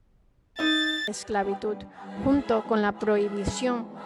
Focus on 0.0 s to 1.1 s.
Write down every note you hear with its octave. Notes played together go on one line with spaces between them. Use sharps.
D#4 E5 A6